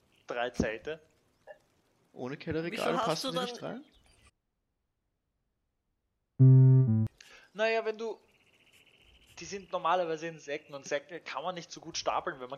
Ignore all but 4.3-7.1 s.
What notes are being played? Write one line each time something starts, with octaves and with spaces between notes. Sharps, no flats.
C3
A2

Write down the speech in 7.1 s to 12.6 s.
Naja, wenn du. Die sind normalerweise in Säcken und Säcke kann man nicht so gut stapeln, wenn man